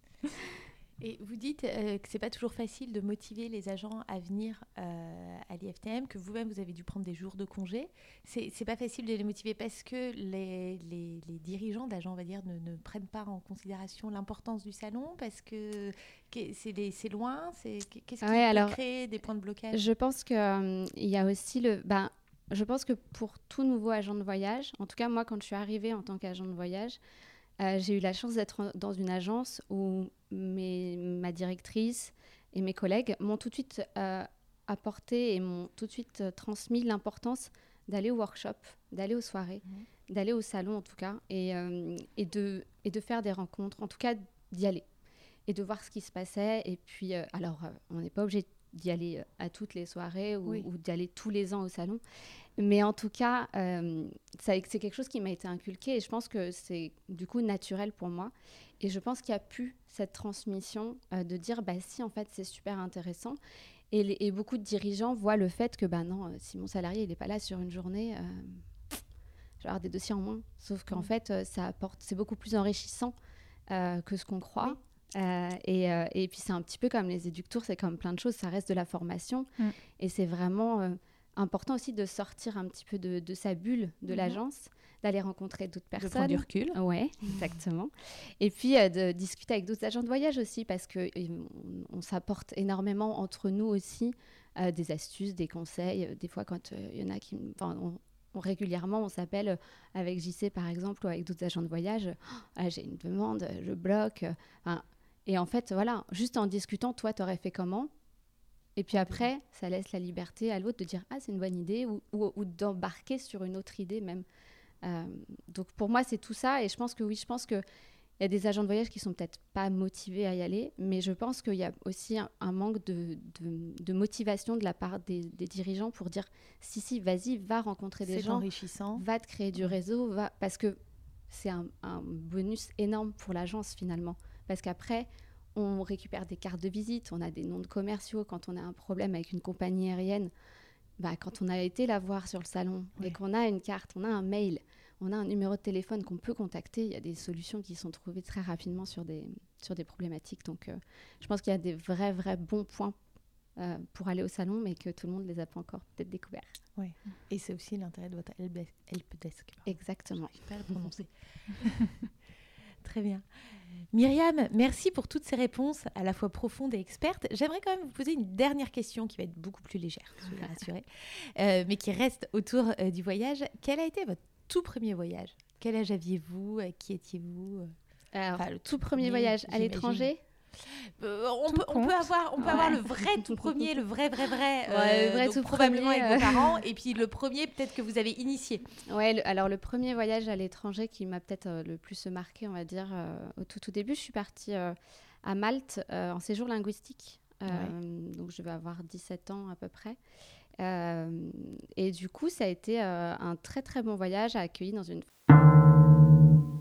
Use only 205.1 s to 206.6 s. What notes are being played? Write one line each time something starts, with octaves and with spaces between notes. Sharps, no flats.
D#2 D3